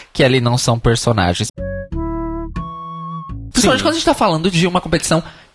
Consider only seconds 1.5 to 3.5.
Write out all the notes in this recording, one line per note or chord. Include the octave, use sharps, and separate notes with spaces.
F#1 C#5
D1 E4
E3 C#6
A1